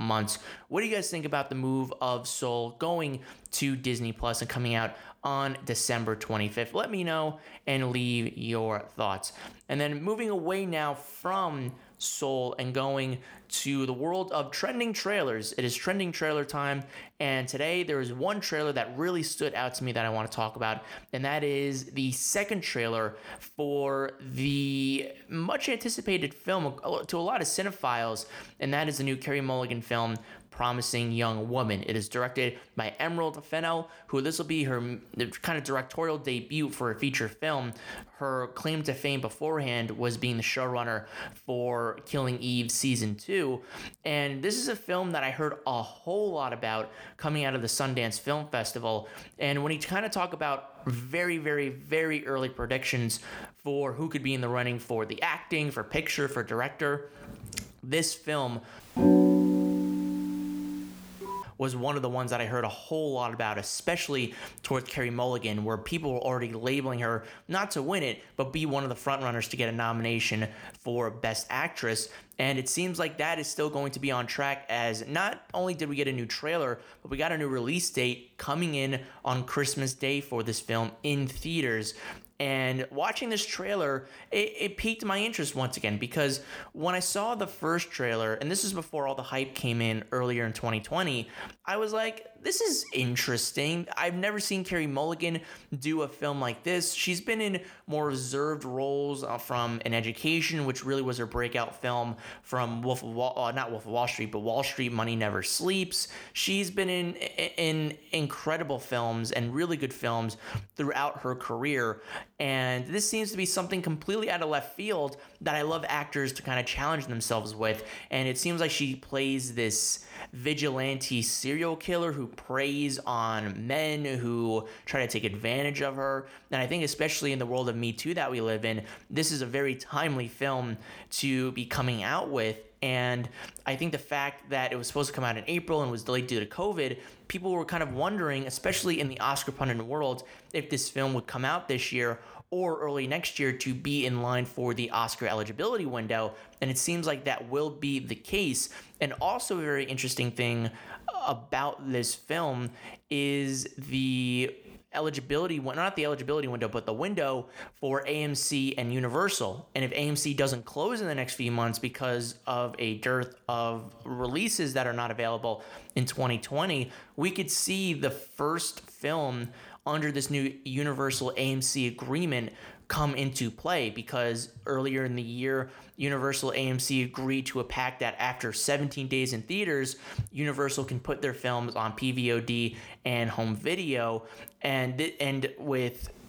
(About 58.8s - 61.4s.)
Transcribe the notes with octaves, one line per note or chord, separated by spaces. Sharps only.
F#3 B3 D4 A5
G4 B5